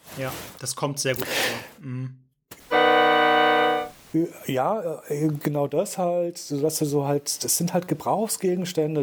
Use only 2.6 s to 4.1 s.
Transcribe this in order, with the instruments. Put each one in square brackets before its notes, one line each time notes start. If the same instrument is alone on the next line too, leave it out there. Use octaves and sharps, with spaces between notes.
[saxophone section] D#3 B3 B4 D5 F#5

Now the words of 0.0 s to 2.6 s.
Ja, das kommt sehr gut vor. Mhm.